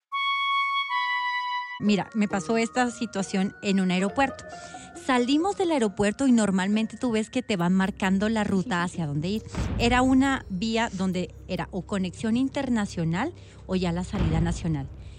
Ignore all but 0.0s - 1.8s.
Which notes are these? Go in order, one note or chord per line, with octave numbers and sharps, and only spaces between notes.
C#6
B5